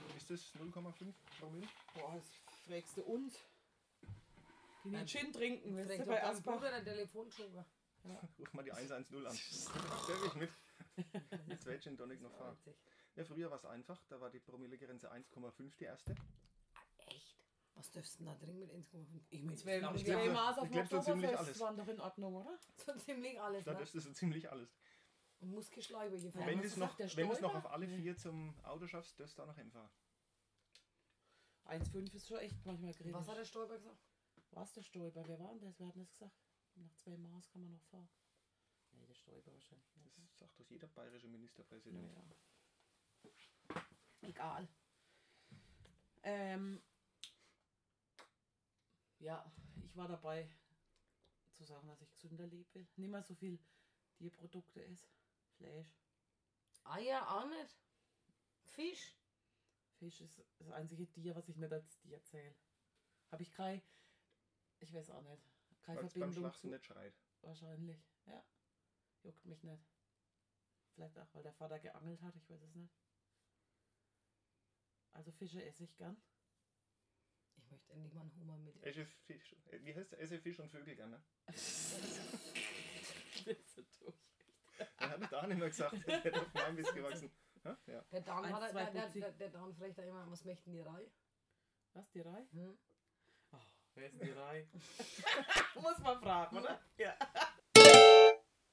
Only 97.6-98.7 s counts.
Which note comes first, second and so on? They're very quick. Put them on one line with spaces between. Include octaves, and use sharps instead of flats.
A4 C#5 D5 F5 G5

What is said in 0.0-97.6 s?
Ist das 0,5 Promille? Boah, das fragst du uns. Die nicht Gin trinken, Vielleicht du, bei dein Asbach. Bruder der Telefonjoker. Ruf mal die 110 an. Darf ich mit? Mit zwei Gin Tonic noch fahren. Ja, früher war es einfach. Da war die Promillegrenze 1,5 die erste. Echt? Was dürfst du denn da trinken mit 1,5? Ich mit Zwei, Maß auf ich dem Oktoberfest alles. waren doch in Ordnung, oder? so ziemlich alles, Da ne? dürfte so ziemlich alles. Und hier Ja, wenn du es noch, der wenn noch auf alle vier zum Auto schaffst, darfst du auch noch Hem fahren. 1,5 ist schon echt manchmal kritisch. Was hat der Stolper gesagt? Was der Stäuber? Wer war denn das? Wer hat denn das gesagt? Nach zwei Maß kann man noch fahren. Nee, der Stäuber wahrscheinlich. Das nicht. sagt doch jeder bayerische Ministerpräsident. Naja. Egal. Ähm, ja, ich war dabei zu sagen, dass ich gesünder will. Nicht mehr so viel Tierprodukte esse. Fleisch. Eier auch nicht. Fisch. Fisch ist das einzige Tier, was ich nicht als Tier zähle. Habe ich keine, ich weiß auch nicht, keine Weil es beim Verbindung Schlachten nicht schreit. Wahrscheinlich, ja. Juckt mich nicht. Vielleicht auch, weil der Vater geangelt hat, ich weiß es nicht. Also Fische esse ich gern. Ich möchte endlich mal einen Hummer mit. Esse Fisch, wie heißt der? Esse Fisch und Vögel gerne. so durch. Dann habe ich da auch nicht mehr gesagt. Der hat auf meinem Biss gewachsen. Ja? Ja. Der Dan, Eins, hat, er- zwei, der, der, der, der Dan fragt da immer, was möchten die Reihe? Was, die Reihe? Hm? Oh, wer ist die Reihe? Muss man fragen, oder? Ja.